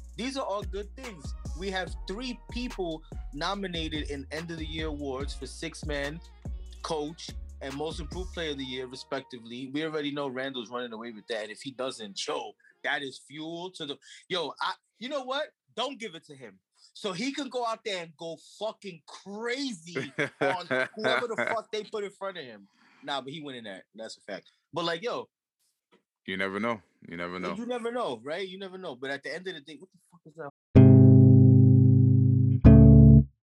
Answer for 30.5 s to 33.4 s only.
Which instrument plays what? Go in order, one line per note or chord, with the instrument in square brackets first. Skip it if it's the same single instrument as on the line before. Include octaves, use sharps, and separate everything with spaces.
[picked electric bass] G#2 C3
C#2 A2 C#3 A3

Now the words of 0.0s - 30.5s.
These are all good things. We have three people nominated in end of the year awards for six man, coach, and most improved player of the year, respectively. We already know Randall's running away with that. And if he doesn't, yo, that is fuel to the yo. I you know what? Don't give it to him. So he can go out there and go fucking crazy on whoever the fuck they put in front of him. Nah, but he winning that. That's a fact. But like, yo, you never know. You never know. you never know, right? You never know. But at the end of the day, what the fuck is that?